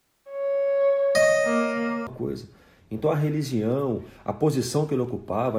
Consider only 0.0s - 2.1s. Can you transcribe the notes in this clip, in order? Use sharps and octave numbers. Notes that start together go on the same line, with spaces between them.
C#5
D#5
A#3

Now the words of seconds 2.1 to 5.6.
coisa. Então a religião, a posição que ele ocupava,